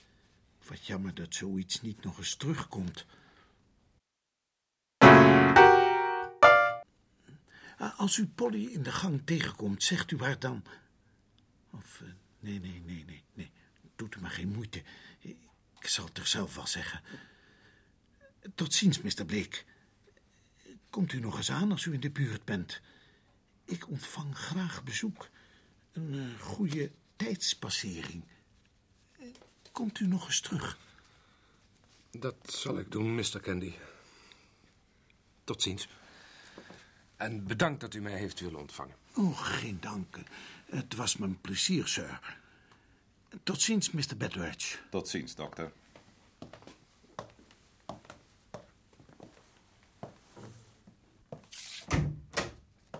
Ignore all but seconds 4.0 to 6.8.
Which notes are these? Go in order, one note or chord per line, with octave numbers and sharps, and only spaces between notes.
F#2 A#2 C#3 F#3 A3 C#4
F#4 G4 A#4
D5 F5